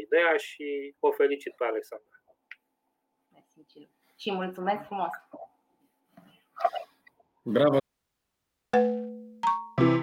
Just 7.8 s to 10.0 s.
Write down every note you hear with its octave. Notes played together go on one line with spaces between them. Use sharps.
A3 B4 F#5
A#5 C#6
C3 E3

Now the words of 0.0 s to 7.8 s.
ideea și o felicit pe Alexandra și mulțumesc frumos! Bravo,